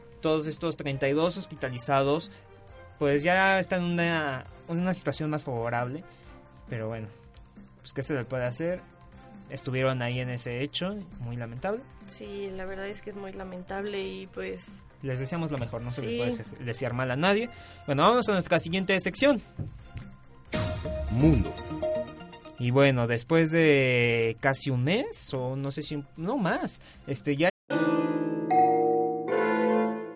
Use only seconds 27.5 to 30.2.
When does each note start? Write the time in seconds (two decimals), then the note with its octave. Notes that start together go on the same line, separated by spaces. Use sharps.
27.70 D2 E3 D4 D#4 C5
28.51 A#2 F#5
29.28 A2 A3 F4 G4 B4 C5